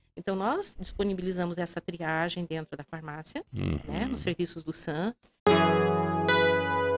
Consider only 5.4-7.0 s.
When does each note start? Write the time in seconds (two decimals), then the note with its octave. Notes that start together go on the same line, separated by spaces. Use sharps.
5.47 F#2 E3 G#4
6.28 B4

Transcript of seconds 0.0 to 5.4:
Então, nós disponibilizamos essa triagem dentro da farmácia, Uhum. né, nos serviços do SAM.